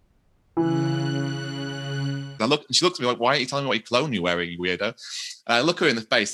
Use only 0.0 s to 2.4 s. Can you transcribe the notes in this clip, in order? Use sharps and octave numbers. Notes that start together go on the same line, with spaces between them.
C#3 E3 F#6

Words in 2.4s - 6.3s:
and I look and she looks at me like, why aren't you telling me what cologne you're wearing, you weirdo? And I look her in the face.